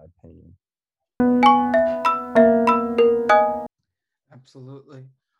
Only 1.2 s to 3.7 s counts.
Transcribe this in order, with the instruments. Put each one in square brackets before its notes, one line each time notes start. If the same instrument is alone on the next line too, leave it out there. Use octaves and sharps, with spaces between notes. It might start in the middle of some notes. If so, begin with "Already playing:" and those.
Already playing: [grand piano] B3
[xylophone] G#5 C#6
E5
B5 E6
[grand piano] A#3 [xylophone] E5
[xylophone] B5 E6
A#4
D#5 G#5 D#6 F#6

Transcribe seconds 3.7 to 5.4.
Absolutely.